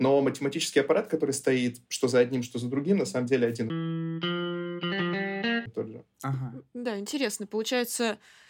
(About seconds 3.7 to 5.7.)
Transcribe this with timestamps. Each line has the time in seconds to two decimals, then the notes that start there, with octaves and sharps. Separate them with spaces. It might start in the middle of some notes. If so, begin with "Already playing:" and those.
Already playing: E3
4.23 F3
4.83 F3
4.92 G3
4.99 F3
5.13 G3
5.44 A#3